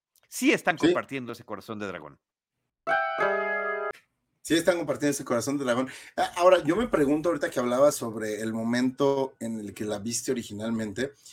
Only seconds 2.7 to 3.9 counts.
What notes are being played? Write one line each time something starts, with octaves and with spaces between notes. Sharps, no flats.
E5 F#5 G5
G3 G#4 D#5